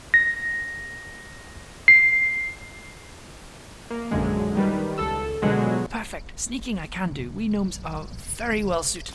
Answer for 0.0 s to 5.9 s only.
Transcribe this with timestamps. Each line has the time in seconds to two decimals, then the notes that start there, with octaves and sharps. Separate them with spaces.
0.14 A#6
1.88 C7
3.90 A#3
4.11 A#1 F#2 D3 G#3
4.56 D#3 G3 B4
4.98 C#2 A4 E6
5.42 B2 D3 F3 F#3 G#3 F#4